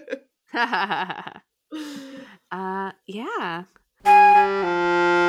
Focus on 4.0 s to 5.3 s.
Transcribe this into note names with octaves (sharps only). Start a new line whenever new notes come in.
G3 G#5
G3
F3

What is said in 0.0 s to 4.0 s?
uh, yeah.